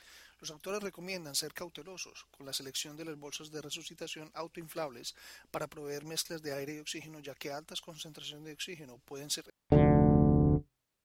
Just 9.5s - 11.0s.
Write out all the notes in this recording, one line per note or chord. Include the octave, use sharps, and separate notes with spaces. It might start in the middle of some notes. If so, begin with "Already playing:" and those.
F1 D2 D3